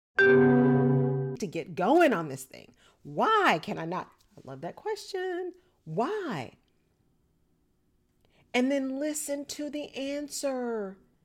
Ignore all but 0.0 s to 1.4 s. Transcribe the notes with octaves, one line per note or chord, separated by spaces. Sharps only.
C#3 B3 G4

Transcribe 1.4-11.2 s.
to get going on this thing? Why can I not? I love that question. Why? And then listen to the answer,